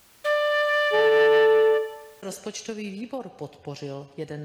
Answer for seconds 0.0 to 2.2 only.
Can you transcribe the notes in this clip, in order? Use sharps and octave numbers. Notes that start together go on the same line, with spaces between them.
D5
A4